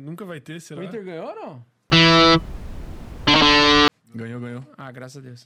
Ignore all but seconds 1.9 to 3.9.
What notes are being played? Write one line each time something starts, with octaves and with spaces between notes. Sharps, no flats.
E3
D3
D#3
D3